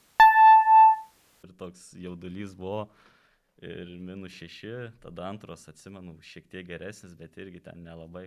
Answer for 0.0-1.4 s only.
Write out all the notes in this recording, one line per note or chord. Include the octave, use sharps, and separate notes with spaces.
A5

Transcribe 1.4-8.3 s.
Ir toks jaudulys buvo. Ir minus šeši, tada antros, atsimenu, šiek tiek geresnis, bet irgi ten nelabai.